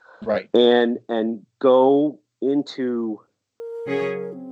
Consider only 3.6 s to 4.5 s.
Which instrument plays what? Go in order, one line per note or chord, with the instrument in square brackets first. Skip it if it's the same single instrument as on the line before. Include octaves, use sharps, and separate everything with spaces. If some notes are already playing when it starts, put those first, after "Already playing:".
Already playing: [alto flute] A#4
[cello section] C#3 F#3 C#4 G#4 C#5
[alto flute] C4